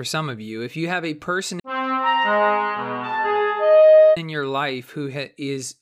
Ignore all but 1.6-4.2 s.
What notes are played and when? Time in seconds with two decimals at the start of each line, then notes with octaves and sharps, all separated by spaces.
1.68 C4
2.04 A#5
2.25 G#3
2.77 B2
3.02 A5
3.23 G#4
3.61 D#5